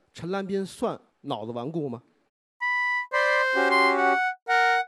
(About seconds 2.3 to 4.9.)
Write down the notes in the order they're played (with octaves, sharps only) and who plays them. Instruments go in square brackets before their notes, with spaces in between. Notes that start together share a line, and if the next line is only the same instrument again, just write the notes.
[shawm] B5
[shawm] C5 [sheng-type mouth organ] D5 B5 C6
[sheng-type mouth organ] C#4 F#4 G4
[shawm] C6
F#5
[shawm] A#4 [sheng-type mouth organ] F#5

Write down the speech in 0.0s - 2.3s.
陈兰斌算脑子顽固吗？